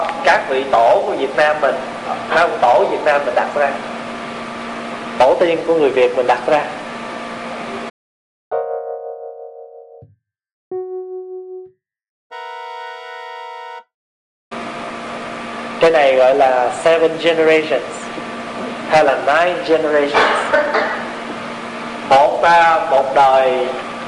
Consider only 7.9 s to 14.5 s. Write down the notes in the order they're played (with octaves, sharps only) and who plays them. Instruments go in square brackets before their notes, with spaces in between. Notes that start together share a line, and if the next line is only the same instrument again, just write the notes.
[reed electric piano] A#4 C5 C#5 D#5 F5 F#5
F#4
[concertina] A#4 B4 E5 F#5 A#5